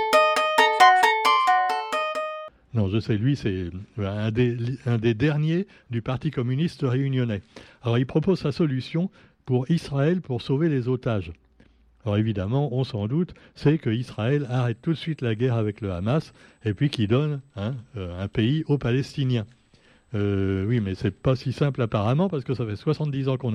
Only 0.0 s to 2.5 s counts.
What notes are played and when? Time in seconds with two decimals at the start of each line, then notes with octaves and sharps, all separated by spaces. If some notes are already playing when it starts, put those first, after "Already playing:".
Already playing: A4
0.13 D#5
0.36 D#5
0.58 A4 A#5
0.80 F#4 C6
1.03 A4 A#5
1.25 D5 C6
1.47 F#4
1.69 A4
1.92 D#5
2.15 D#5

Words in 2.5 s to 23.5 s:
non, je sais, lui, c'est un des, un des derniers du Parti communiste réunionnais. Alors, il propose sa solution pour Israël pour sauver les otages. Alors évidemment, on s'en doute, c'est que Israël arrête tout de suite la guerre avec le Hamas et puis qu'il donne hein, euh, un pays aux Palestiniens. Euh, oui, mais c'est pas si simple apparemment parce que ça fait 70 ans qu'on